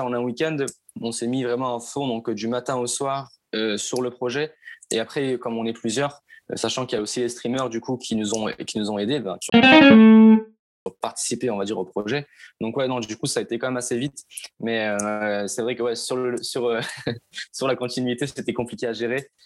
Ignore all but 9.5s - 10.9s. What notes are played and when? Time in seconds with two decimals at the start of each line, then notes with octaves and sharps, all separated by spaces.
9.54 A#3
9.63 C4
9.72 D#4
9.81 C#4
9.90 A3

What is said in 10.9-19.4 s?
ont participé, on va dire, au projet. Donc ouais, non, du coup, ça a été quand même assez vite. Mais euh, c'est vrai que euh, sur la continuité, c'était compliqué à gérer.